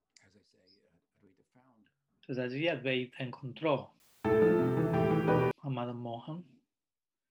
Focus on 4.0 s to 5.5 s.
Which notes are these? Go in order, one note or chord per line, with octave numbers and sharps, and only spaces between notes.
A2 A4
F3
C3
E3
A2 G4
E3 G4
B2 G4 B4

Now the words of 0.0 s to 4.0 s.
Entonces allí Advaita encontró